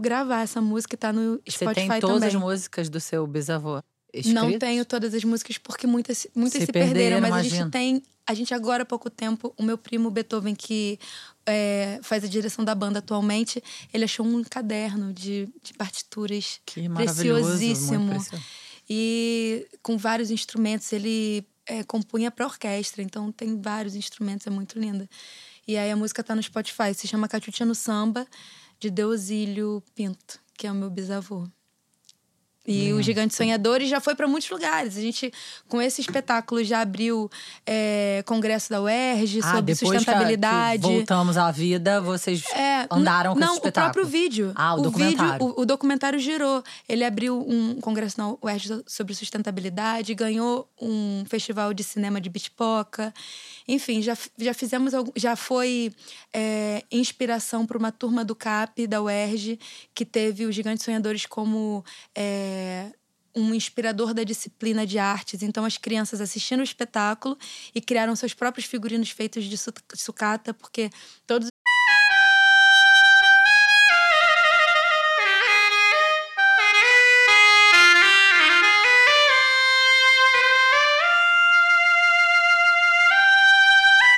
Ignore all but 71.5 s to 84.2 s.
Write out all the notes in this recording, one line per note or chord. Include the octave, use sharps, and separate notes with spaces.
B5
G#5
G5
G5
G#5
G#5
F5
D#5
F5
D#5
F5
D#5
F5
D#5
F5
D#5
F5
D#5
D#5
G#4
G4
B4
G#4
G#4
D#5
G5
G#4
G#4
B4
G#4
F4
F4
G4
F4
D#4
F4
G#4
B4
D5
C5
B4
C5
D5
F5
G5
B5